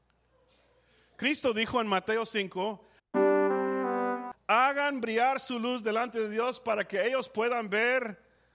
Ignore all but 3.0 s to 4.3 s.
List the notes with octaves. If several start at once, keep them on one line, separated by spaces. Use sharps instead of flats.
G3 D4
C4
B3